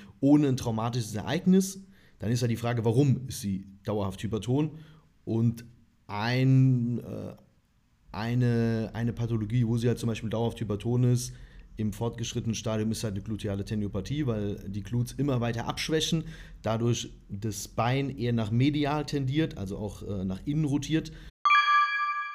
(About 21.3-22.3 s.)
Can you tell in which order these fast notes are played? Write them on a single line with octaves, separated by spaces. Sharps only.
D6 D7 G#6